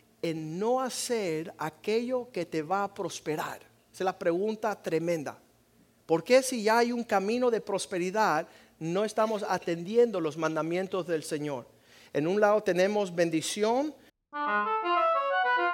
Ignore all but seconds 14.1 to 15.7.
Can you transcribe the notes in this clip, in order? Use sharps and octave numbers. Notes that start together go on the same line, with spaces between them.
D4
G#3
A4
F4
E5
C#5
F#5
B4
F4